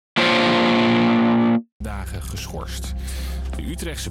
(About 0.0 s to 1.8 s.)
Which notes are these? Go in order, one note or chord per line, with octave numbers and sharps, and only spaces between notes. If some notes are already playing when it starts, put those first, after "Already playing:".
A#3 D4 F4 C5 C#5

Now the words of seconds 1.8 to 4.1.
dagen geschorst. De Utrechtse